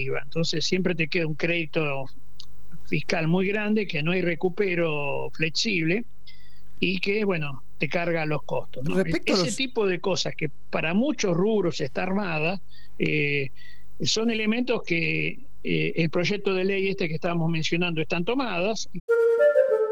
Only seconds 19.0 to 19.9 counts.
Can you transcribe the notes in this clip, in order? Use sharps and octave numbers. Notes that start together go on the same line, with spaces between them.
A#4
A#4
A#4
D5
C5
A4